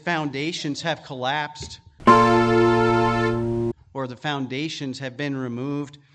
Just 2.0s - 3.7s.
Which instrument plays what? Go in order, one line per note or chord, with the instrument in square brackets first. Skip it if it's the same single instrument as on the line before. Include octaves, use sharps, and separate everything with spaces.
[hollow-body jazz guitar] A#2 [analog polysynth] F4 A4 [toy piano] C6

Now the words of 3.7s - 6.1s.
or the foundations have been removed.